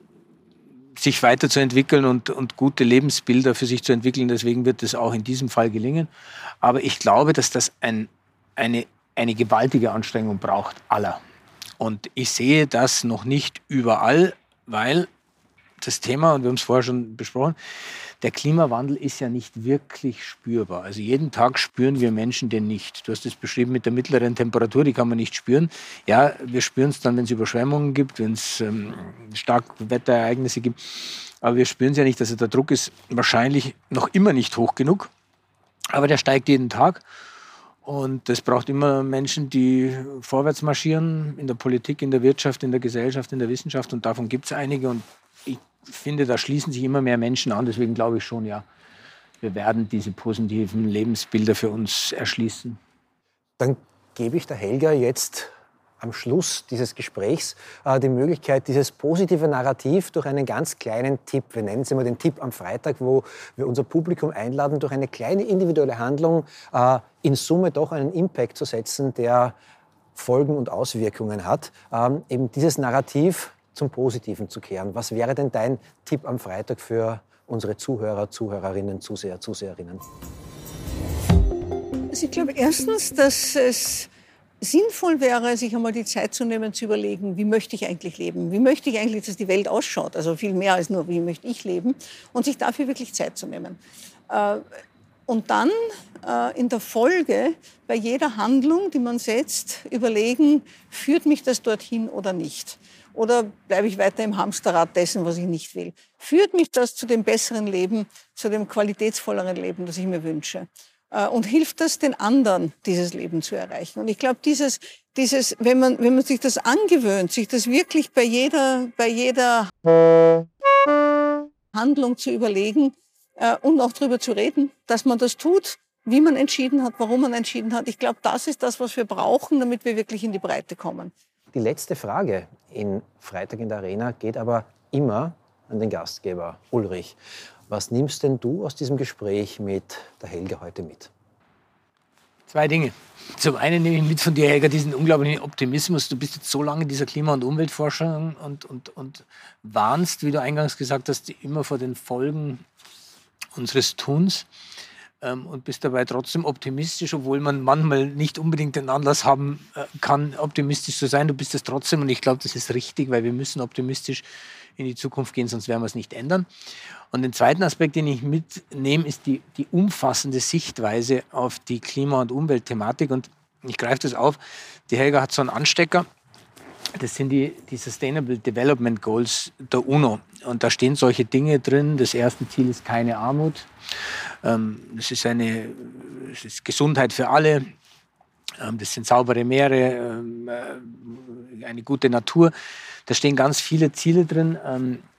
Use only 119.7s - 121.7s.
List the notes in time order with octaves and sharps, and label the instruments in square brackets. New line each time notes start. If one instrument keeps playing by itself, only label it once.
[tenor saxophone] E3
C#5
D4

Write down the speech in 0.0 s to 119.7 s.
sich weiterzuentwickeln und, und gute Lebensbilder für sich zu entwickeln. Deswegen wird es auch in diesem Fall gelingen. Aber ich glaube, dass das ein, eine, eine gewaltige Anstrengung braucht aller. Und ich sehe das noch nicht überall, weil das Thema, und wir haben es vorher schon besprochen, der Klimawandel ist ja nicht wirklich spürbar. Also jeden Tag spüren wir Menschen den nicht. Du hast es beschrieben mit der mittleren Temperatur, die kann man nicht spüren. Ja, wir spüren es dann, wenn es Überschwemmungen gibt, wenn es ähm, starke Wetterereignisse gibt. Aber wir spüren es ja nicht. Also der Druck ist wahrscheinlich noch immer nicht hoch genug. Aber der steigt jeden Tag. Und das braucht immer Menschen, die vorwärts marschieren in der Politik, in der Wirtschaft, in der Gesellschaft, in der Wissenschaft. Und davon gibt es einige. Und finde, da schließen sich immer mehr Menschen an. Deswegen glaube ich schon, ja, wir werden diese positiven Lebensbilder für uns erschließen. Dann gebe ich der Helga jetzt am Schluss dieses Gesprächs äh, die Möglichkeit, dieses positive Narrativ durch einen ganz kleinen Tipp, wir nennen es immer den Tipp am Freitag, wo wir unser Publikum einladen, durch eine kleine individuelle Handlung äh, in Summe doch einen Impact zu setzen, der Folgen und Auswirkungen hat. Ähm, eben dieses Narrativ zum Positiven zu kehren. Was wäre denn dein Tipp am Freitag für unsere Zuhörer, Zuhörerinnen, Zuseher, Zuseherinnen? Also ich glaube erstens, dass es sinnvoll wäre, sich einmal die Zeit zu nehmen, zu überlegen, wie möchte ich eigentlich leben? Wie möchte ich eigentlich, dass die Welt ausschaut? Also viel mehr als nur, wie möchte ich leben? Und sich dafür wirklich Zeit zu nehmen. Äh, und dann äh, in der Folge bei jeder Handlung, die man setzt, überlegen, führt mich das dorthin oder nicht? Oder bleibe ich weiter im Hamsterrad dessen, was ich nicht will? Führt mich das zu dem besseren Leben, zu dem qualitätsvolleren Leben, das ich mir wünsche? Äh, und hilft das den anderen, dieses Leben zu erreichen? Und ich glaube, dieses, dieses, wenn man, wenn man sich das angewöhnt, sich das wirklich bei jeder, bei jeder